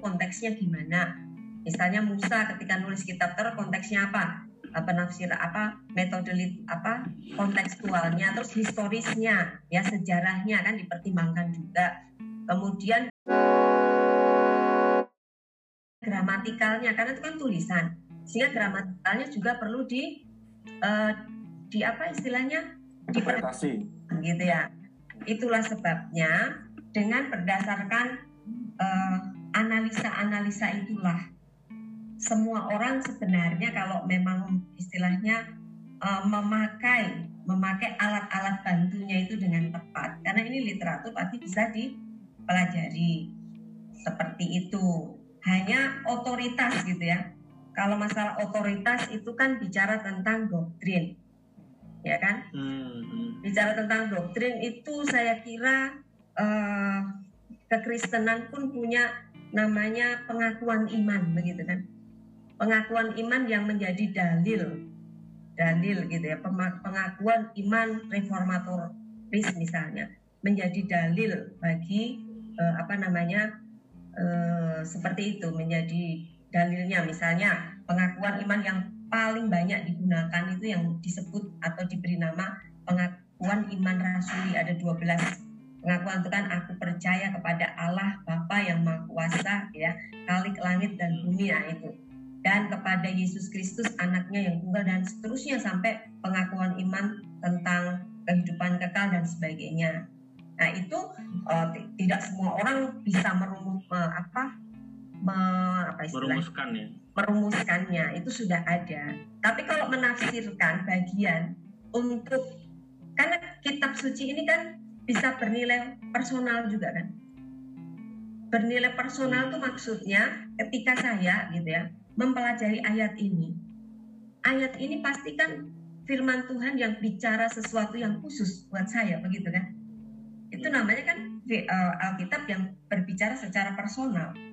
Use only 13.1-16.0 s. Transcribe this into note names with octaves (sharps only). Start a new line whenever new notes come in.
G#3 B3 C#4 F#4 B4 C#5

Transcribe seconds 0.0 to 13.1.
konteksnya gimana? Misalnya Musa ketika nulis kitab Taurat konteksnya apa? penafsir apa metode apa kontekstualnya terus historisnya ya sejarahnya kan dipertimbangkan juga. Kemudian